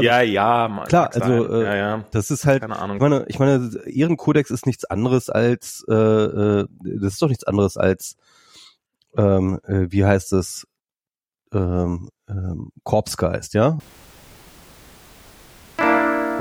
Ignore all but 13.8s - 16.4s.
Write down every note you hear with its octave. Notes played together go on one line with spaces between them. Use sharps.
A#3 D4 E4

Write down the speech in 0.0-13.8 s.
Also, ja, ja, mag klar, also äh, ja, ja, das ist halt keine Ahnung. Ich meine, ich meine, Ehrenkodex ist nichts anderes als, äh, äh, das ist doch nichts anderes als, ähm, äh, wie heißt es, ähm, ähm, Korpsgeist, ja?